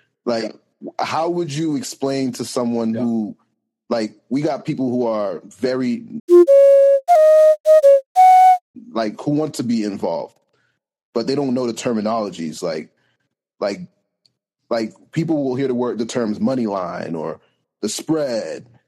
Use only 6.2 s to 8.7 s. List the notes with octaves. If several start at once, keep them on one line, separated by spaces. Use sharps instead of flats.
F4
C#5
F5
D#5
D#5
C#5
F#5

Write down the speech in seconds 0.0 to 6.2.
Like how would you explain to someone yeah. who like we got people who are very